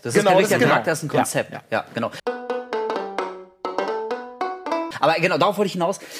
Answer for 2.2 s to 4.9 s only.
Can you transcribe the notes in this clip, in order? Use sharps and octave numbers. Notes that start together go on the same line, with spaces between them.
B3
B3
A3
A3
G3
F#3
F#3
G3
A3
B3
F#4
D4
E4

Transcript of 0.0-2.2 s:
das genau, ist das der genau. Charakter ist ein Konzept. Ja, Ja, ja. genau.